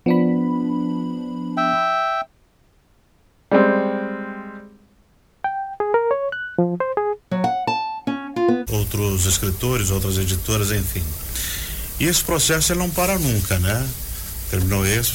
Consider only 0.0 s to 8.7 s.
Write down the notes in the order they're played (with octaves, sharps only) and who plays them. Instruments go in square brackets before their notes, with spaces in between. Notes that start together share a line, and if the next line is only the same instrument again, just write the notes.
[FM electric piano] F3 D4 B5 [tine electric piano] B3
[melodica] E5 G5
[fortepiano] G3 G#3 C4
[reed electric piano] G5
G#4
A#4
C#5
F#6
F3
C5
G#4
[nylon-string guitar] F#3
F#5
A5
C#4
F4
B3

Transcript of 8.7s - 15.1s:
outros escritores, outras editoras, enfim. E esse processo ele não para nunca, né? Terminou esse,